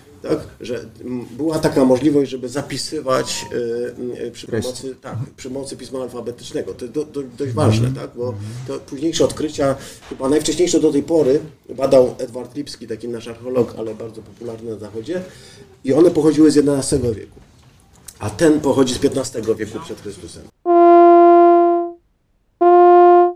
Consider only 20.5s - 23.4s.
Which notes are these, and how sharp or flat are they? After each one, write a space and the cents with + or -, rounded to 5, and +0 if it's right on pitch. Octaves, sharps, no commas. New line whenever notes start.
F4 -20
F4 +15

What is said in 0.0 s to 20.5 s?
tak, że była taka możliwość, żeby zapisywać przy pomocy, tak, przy pomocy pisma alfabetycznego. To jest do, do, dość ważne, tak, bo to późniejsze odkrycia, chyba najwcześniejsze do tej pory badał Edward Lipski, taki nasz archeolog, ale bardzo popularny na zachodzie i one pochodziły z XI wieku. A ten pochodzi z XV wieku przed Chrystusem.